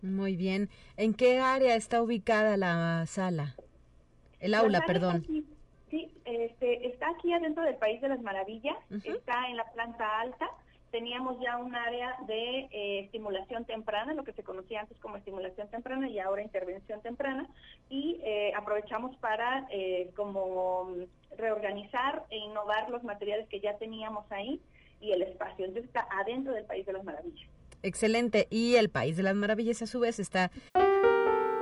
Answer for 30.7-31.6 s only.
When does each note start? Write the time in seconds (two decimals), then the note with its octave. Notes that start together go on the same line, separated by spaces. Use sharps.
30.75 F#4
30.79 G4
31.03 A#4
31.26 A4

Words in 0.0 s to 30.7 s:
Muy bien. ¿En qué área está ubicada la sala? El aula, perdón. sí, este, está aquí adentro del País de las Maravillas, está en la planta alta teníamos ya un área de eh, estimulación temprana, lo que se conocía antes como estimulación temprana y ahora intervención temprana, y eh, aprovechamos para eh, como reorganizar e innovar los materiales que ya teníamos ahí y el espacio. Entonces está adentro del País de las Maravillas. Excelente. Y el País de las Maravillas, a su vez, está